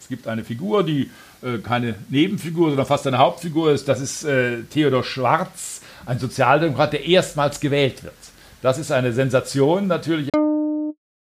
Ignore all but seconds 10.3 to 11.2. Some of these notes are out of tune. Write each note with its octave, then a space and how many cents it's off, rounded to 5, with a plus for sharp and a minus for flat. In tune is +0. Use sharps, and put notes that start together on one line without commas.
D#4 -45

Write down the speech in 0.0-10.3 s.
Es gibt eine Figur, die keine Nebenfigur, sondern fast eine Hauptfigur ist. Das ist Theodor Schwarz, ein Sozialdemokrat, der erstmals gewählt wird. Das ist eine Sensation natürlich.